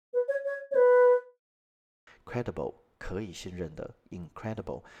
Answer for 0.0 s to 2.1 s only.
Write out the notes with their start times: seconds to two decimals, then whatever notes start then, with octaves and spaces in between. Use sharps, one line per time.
0.14 B4
0.28 C#5
0.45 C#5
0.71 C#5
0.75 B4